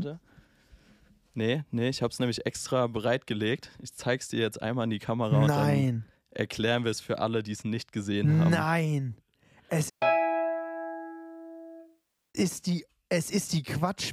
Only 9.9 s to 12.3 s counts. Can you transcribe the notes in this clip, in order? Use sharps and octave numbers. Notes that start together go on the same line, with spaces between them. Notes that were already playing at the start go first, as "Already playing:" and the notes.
E4 E5 G#5